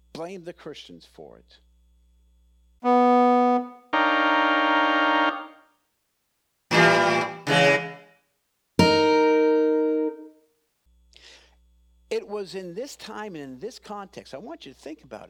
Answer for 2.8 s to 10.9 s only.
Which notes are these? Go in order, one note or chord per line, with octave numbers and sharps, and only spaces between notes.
B3
D4 D#4 A#4 C#5 F5 G5
A2 E3 G3
C#3 E3 G#3
D#4 A#4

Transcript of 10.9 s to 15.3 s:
It was in this time and in this context, I want you to think about